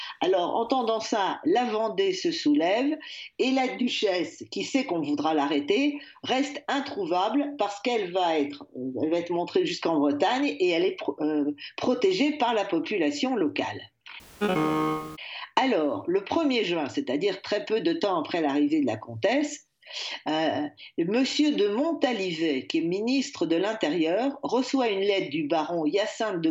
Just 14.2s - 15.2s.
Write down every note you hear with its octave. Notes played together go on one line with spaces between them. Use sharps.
G#3
F#3
D#3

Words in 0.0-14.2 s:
Alors, entendant ça, la Vendée se soulève et la duchesse, qui sait qu'on voudra l'arrêter, reste introuvable parce qu'elle va être, elle va être montrée jusqu'en Bretagne et elle est euh, protégée par la population locale.